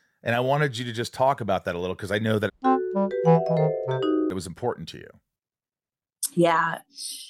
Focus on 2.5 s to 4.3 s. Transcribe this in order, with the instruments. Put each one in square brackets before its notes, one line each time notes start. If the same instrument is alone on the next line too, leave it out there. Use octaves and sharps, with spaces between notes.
[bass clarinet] C4 [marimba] F#4 A4
[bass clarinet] G3
[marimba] G4 B4
[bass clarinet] E3 [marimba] F#5
[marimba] E5
[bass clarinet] E3 [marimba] D#5
[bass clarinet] D#3 [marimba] A4 C5
[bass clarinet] C3 [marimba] G4
[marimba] D#4 F#4